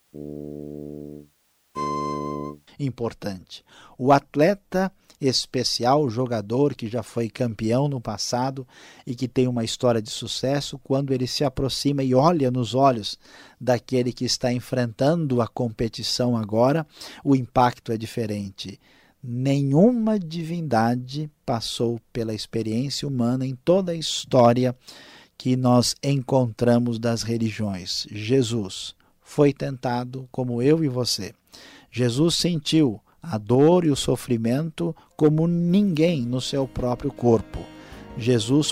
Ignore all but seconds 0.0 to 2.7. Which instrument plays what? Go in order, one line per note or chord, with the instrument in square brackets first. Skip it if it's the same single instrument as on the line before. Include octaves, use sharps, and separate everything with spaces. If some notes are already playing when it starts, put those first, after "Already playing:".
[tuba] D2
[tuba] D2 [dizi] C6